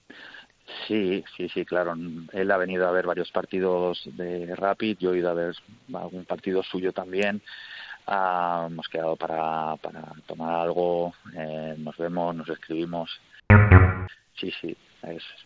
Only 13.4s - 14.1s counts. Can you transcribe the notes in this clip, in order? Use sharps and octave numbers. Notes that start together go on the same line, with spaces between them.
G#2
F#2